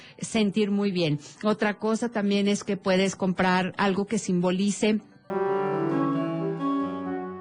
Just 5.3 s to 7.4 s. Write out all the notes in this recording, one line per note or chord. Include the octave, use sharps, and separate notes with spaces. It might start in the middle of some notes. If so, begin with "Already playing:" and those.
Already playing: F#3 G3
D3
E3
C#4
E3
G3
C#4
F#2
F#2 F#4